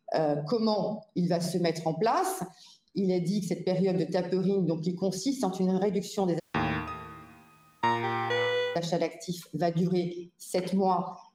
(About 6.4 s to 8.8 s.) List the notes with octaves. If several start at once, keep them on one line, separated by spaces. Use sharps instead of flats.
D#2 A2
D#6
A#2 A#5
G4
B4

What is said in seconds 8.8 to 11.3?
achats d'actifs, va durer sept mois